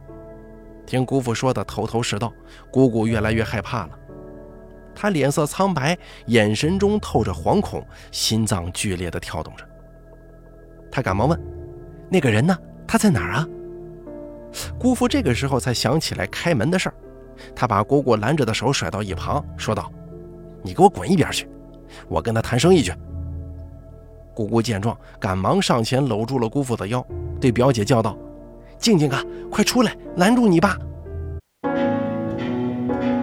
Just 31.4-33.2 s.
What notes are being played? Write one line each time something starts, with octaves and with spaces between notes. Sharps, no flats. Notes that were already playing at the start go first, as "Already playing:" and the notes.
E3 B3 C#4
A2
E3
B2
B2
B2
B2 B3 C#4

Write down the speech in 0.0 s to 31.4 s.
听姑父说的头头是道，姑姑越来越害怕了。她脸色苍白，眼神中透着惶恐，心脏剧烈的跳动着。她赶忙问：“那个人呢？他在哪儿啊？”姑父这个时候才想起来开门的事儿，他把姑姑拦着的手甩到一旁，说道：“你给我滚一边去，我跟他谈生意去。”姑姑见状，赶忙上前搂住了姑父的腰，对表姐叫道：“静静啊，快出来，拦住你爸！”